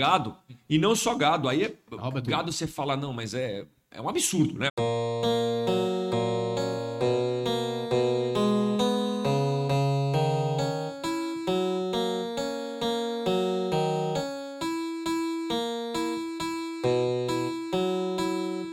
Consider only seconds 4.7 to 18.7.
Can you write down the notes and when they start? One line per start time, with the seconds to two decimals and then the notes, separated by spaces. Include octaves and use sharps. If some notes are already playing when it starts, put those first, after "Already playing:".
4.78 A#2
5.23 A#3
5.67 F#3
6.12 A#2
6.57 C#4
7.01 B2
7.46 A#3
7.91 B2
8.35 G#3
8.79 B3
9.25 C#3
9.70 C#3
10.14 D#3
10.59 C#4
11.04 E4
11.47 F#3
11.93 A#3
12.37 C#4
12.82 A#3
13.26 F#3
13.72 D#3
14.15 C#4
14.61 E4
15.06 E4
15.50 A#3
15.95 E4
16.40 E4
16.84 B2
17.29 E4
17.73 F#3
18.18 E4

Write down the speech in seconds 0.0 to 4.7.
gado. E não só gado. Aí é, Rouba tudo. gado você fala, não, mas é, é um absurdo, né?